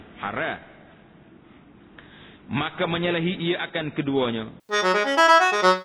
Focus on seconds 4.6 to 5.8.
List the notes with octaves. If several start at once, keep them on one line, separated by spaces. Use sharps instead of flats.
G#3
F#3
G#3
C#4
E4
E4
F#4
G#3
F#3